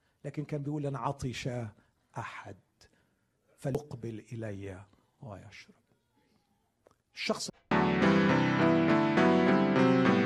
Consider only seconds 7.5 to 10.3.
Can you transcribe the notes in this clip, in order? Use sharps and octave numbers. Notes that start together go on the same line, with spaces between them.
E2 D3 F#3 A3
G2 E3 G3 C4
C3 E3 G3 D4
G2 E3 B3 E4
D3 A3 E4
G2 F#3 B3 E4
D3 G3 C4 E4
C3 F#3 C4
A2 G3 B3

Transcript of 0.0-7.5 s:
لكن كان بيقول ان عطش أحد فليقبل إلي ويشرب. الشخص